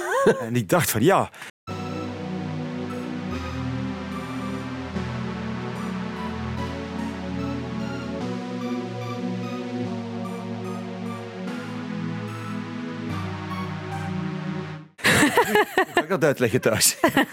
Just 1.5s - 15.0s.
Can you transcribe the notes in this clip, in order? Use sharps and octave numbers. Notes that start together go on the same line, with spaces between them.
G2 D#3 F#3 B3 E6
E6
E2 B2 G3 C4 D#6
D6
E2 B2 F#3 A3
D6
B5
E2 B2 F#3 A3 C#4 B5
A#5
E6
F6
A#2 F#3 B3
D6
D6
D#6
A2 F#3 A#3
D6
D#6
D6
A2 E3 G#3 B3 F6
E6
G2 D#3 F#3 D6
C#6
G5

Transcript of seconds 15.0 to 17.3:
hoe ga ik dat uitleggen thuis?